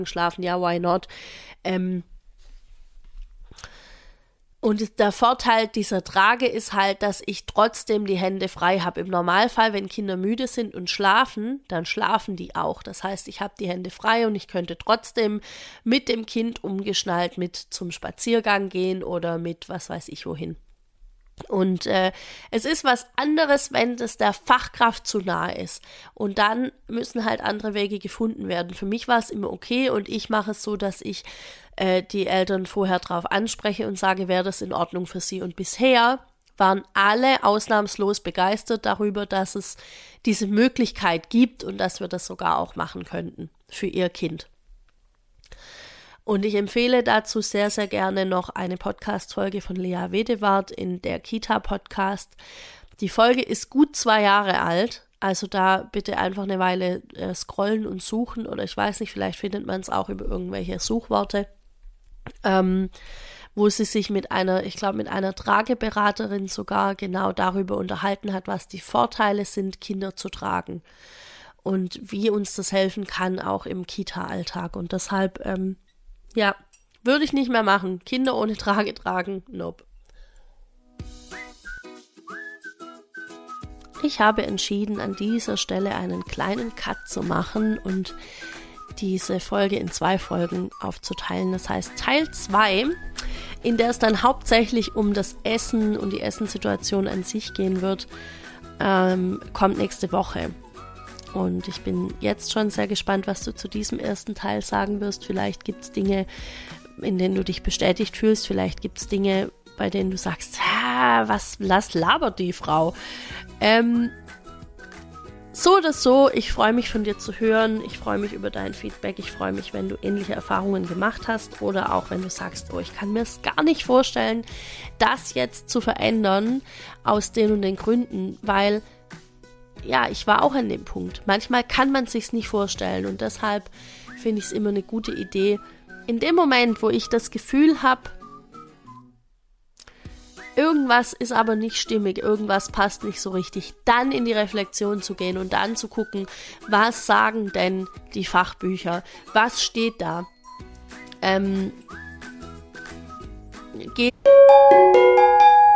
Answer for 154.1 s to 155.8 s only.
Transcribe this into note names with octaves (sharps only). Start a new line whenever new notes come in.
C#5
G#5
F#4
B4
G#5
G#5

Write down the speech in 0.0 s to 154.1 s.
schlafen, ja, why not? Ähm, und der Vorteil dieser Trage ist halt, dass ich trotzdem die Hände frei habe. Im Normalfall, wenn Kinder müde sind und schlafen, dann schlafen die auch. Das heißt, ich habe die Hände frei und ich könnte trotzdem mit dem Kind umgeschnallt mit zum Spaziergang gehen oder mit was weiß ich wohin. Und äh, es ist was anderes, wenn das der Fachkraft zu nahe ist. Und dann müssen halt andere Wege gefunden werden. Für mich war es immer okay und ich mache es so, dass ich äh, die Eltern vorher drauf anspreche und sage, wäre das in Ordnung für sie. Und bisher waren alle ausnahmslos begeistert darüber, dass es diese Möglichkeit gibt und dass wir das sogar auch machen könnten für ihr Kind. Und ich empfehle dazu sehr, sehr gerne noch eine Podcast-Folge von Lea Wedewart in der Kita-Podcast. Die Folge ist gut zwei Jahre alt. Also da bitte einfach eine Weile äh, scrollen und suchen oder ich weiß nicht, vielleicht findet man es auch über irgendwelche Suchworte, ähm, wo sie sich mit einer, ich glaube, mit einer Trageberaterin sogar genau darüber unterhalten hat, was die Vorteile sind, Kinder zu tragen und wie uns das helfen kann, auch im Kita-Alltag. Und deshalb ähm, ja, würde ich nicht mehr machen. Kinder ohne Trage tragen, nope. Ich habe entschieden, an dieser Stelle einen kleinen Cut zu machen und diese Folge in zwei Folgen aufzuteilen. Das heißt Teil 2, in der es dann hauptsächlich um das Essen und die Essenssituation an sich gehen wird, ähm, kommt nächste Woche. Und ich bin jetzt schon sehr gespannt, was du zu diesem ersten Teil sagen wirst. Vielleicht gibt es Dinge, in denen du dich bestätigt fühlst. Vielleicht gibt es Dinge, bei denen du sagst, was, was labert die Frau? Ähm, so oder so, ich freue mich von dir zu hören. Ich freue mich über dein Feedback. Ich freue mich, wenn du ähnliche Erfahrungen gemacht hast oder auch wenn du sagst, oh, ich kann mir es gar nicht vorstellen, das jetzt zu verändern aus den und den Gründen, weil ja, ich war auch an dem Punkt. Manchmal kann man sich's nicht vorstellen und deshalb finde ich es immer eine gute Idee. In dem Moment, wo ich das Gefühl habe, irgendwas ist aber nicht stimmig, irgendwas passt nicht so richtig, dann in die Reflexion zu gehen und dann zu gucken, was sagen denn die Fachbücher, was steht da. Ähm, geh